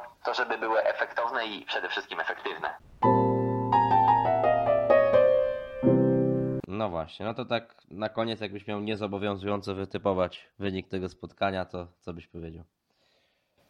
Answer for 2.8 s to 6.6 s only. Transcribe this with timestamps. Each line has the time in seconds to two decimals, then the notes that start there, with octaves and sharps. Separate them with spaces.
3.02 A#2 G3 C4 A5 B5
3.72 G#5 A#5
3.91 G5 A5
4.08 G#5 A#5
4.25 E5 F#5
4.44 D#5 F5
4.66 D5 E5
4.90 C#5 D#5
5.13 C5 D5
5.83 C3 E3 G3 C4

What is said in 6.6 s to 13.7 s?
No właśnie, no to tak na koniec, jakbyś miał niezobowiązująco wytypować wynik tego spotkania, to co byś powiedział?